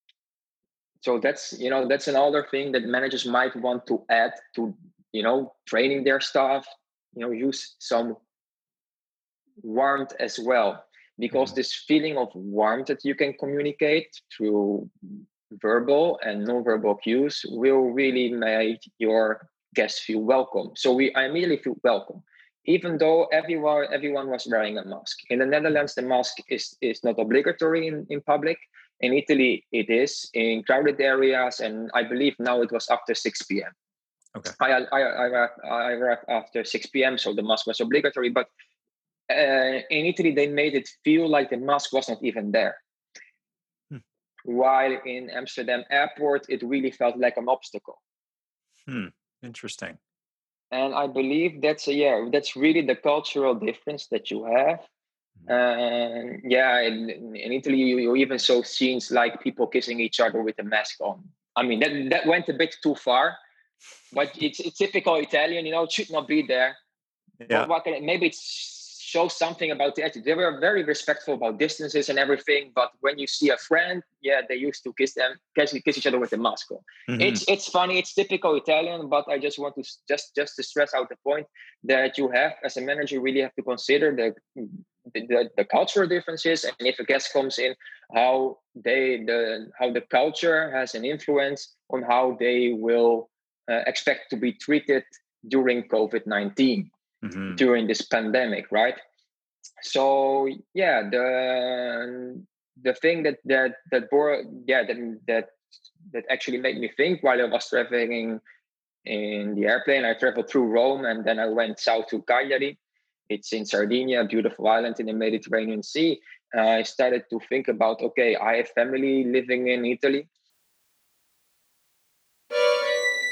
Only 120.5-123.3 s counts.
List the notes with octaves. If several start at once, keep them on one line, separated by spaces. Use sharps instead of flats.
B4 C#5 D5 C#6 F6
B6